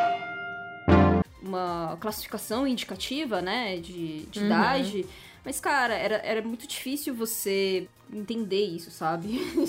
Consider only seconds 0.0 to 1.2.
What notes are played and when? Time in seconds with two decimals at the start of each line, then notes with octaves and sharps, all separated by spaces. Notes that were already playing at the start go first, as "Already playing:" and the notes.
Already playing: F5
0.88 F2 D3 G3 F4